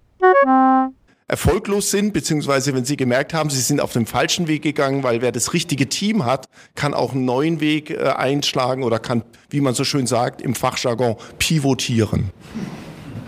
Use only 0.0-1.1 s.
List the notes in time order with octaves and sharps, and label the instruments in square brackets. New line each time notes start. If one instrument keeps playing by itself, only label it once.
[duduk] F#4
C#5
C4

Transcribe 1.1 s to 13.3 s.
erfolglos sind, beziehungsweise wenn sie gemerkt haben, sie sind auf dem falschen Weg gegangen, weil wer das richtige Team hat, kann auch einen neuen Weg äh, einschlagen oder kann, wie man so schön sagt, im Fachjargon pivotieren.